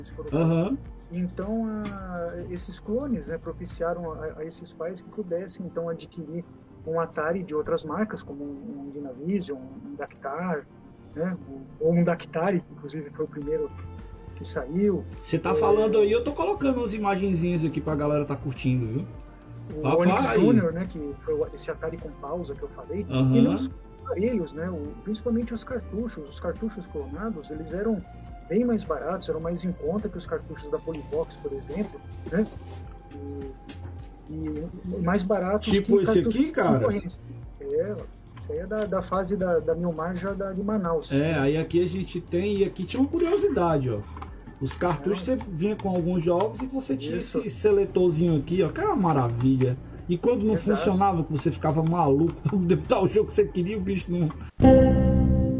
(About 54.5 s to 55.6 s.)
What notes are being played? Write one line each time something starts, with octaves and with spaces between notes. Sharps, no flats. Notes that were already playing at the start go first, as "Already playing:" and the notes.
D1 C2 C4